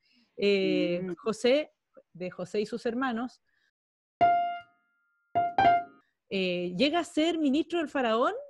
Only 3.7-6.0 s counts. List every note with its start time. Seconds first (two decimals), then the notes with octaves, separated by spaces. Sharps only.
4.21 F5
5.35 F5
5.58 G5
5.65 F5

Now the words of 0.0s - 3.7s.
eh, Mm. José, de José y sus hermanos,